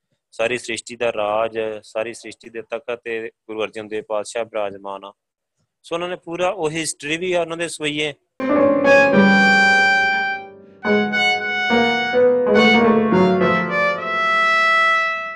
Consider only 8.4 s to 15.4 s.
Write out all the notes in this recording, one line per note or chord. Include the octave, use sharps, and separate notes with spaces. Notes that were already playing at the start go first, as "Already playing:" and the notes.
Already playing: C4
D4
C#4
C#4 G#5
G3 G5
G#3 F#5
F#5
F#5
A#3
B3
G#3
A3 F#5
A#3
A3
F#3 F5
F3 E5
D5
E5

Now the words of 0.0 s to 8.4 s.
ਸਾਰੀ ਸ੍ਰਿਸ਼ਟੀ ਦਾ ਰਾਜ ਸਾਰੀ ਸ੍ਰਿਸ਼ਟੀ ਦੇ ਤਖਤ ਤੇ ਗੁਰੂ ਅਰਜਨ ਦੇਵ ਪਾਤਸ਼ਾਹ ਬਿਰਾਜਮਾਨ ਆ। ਸੋ ਉਹਨਾਂ ਨੇ ਪੂਰਾ ਉਹ ਹਿਸਟਰੀ ਵੀ ਆ ਉਹਨਾਂ ਦੇ ਸਵਈਏ